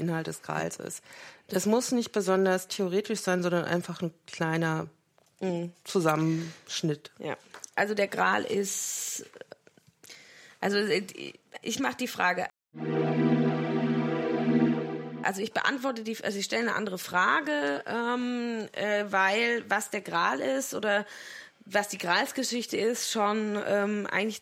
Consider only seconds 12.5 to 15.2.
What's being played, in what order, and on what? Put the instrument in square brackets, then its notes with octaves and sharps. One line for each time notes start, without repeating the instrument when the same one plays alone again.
[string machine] D#3 A#3 B3 E4 G4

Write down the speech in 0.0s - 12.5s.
Inhalt des Grals ist. Das muss nicht besonders theoretisch sein, sondern einfach ein kleiner mhm. Zusammenschnitt. Ja. Also der Gral ist also ich mache die Frage,